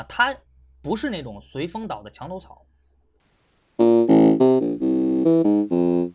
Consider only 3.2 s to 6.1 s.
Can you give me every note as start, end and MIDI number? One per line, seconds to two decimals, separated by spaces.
3.79 4.02 46
4.08 4.32 33
4.40 4.56 48
4.60 4.73 34
4.81 5.23 36
5.25 5.39 52
5.44 5.62 44
5.71 6.03 41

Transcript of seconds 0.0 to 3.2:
他不是那种随风倒的墙头草。